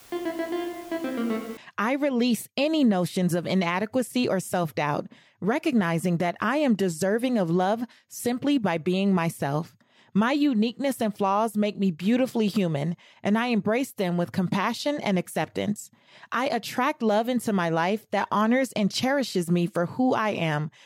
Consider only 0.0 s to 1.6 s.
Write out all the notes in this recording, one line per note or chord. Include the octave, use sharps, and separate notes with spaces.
F4
E4
E4
F4
E4
C4
A#3
A3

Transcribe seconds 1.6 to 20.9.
I release any notions of inadequacy or self-doubt, recognizing that I am deserving of love simply by being myself. My uniqueness and flaws make me beautifully human, and I embrace them with compassion and acceptance. I attract love into my life that honors and cherishes me for who I am